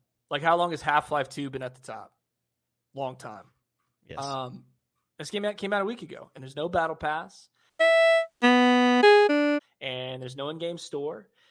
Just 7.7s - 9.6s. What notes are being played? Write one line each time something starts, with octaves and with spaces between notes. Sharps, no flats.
E5
B3
G#4
D4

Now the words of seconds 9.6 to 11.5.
and there's no in-game store,